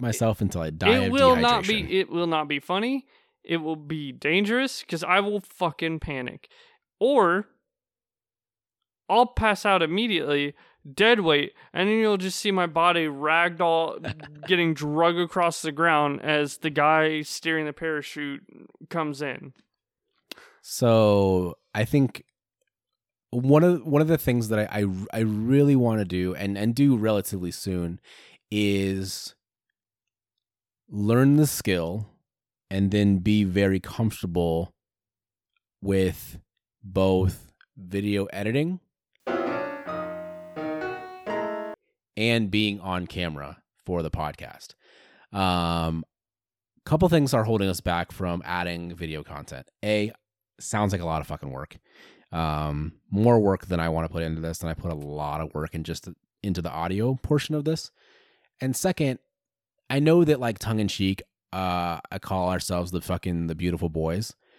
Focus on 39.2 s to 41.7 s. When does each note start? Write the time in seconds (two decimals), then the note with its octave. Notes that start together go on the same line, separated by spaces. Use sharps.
39.27 F#3 B3 C4 E4 F4
39.46 C#4 D4
39.86 F2 D#4 D#6
40.56 D#3 D#4
40.81 F#4
41.27 G#3 A3 E4 A#5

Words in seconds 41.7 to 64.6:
and being on camera for the podcast. Um couple things are holding us back from adding video content. A sounds like a lot of fucking work um, more work than I want to put into this, and I put a lot of work in just into the audio portion of this. And second, I know that like tongue in cheek, uh, I call ourselves the fucking the beautiful boys.